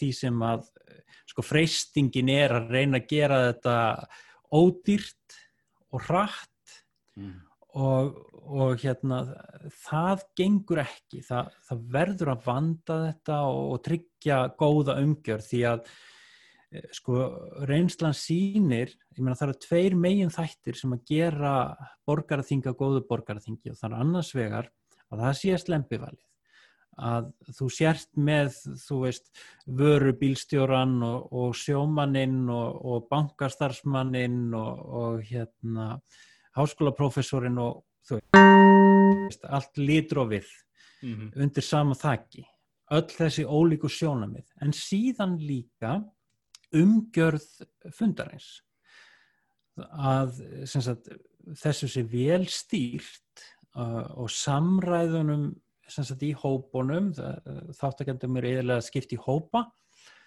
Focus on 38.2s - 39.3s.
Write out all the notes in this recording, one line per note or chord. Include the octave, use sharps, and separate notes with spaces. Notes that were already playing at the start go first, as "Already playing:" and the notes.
G3 A#5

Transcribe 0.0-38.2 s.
því sem að sko freystingin er að reyna að gera þetta ódýrt og hratt mm. og, og hérna það gengur ekki það, það verður að vanda þetta og, og tryggja góða umgjör því að sko reynslan sínir ég meina það eru tveir megin þættir sem að gera borgarþinga góðu borgarþingi og er annars vegar að það sé slempivalið að þú sért með þú veist vörubílstjóran og, og sjómaninn og, og bankastarfsmaninn og, og hérna háskólaprofessorinn og þú